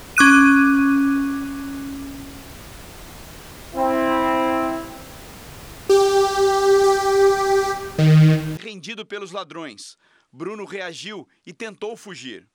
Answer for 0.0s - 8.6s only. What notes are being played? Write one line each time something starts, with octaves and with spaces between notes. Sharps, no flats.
C#4 D6 F#6 D#7
C4 E4
G4
G4
D#3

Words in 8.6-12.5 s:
rendido pelos ladrões. Bruno reagiu e tentou fugir.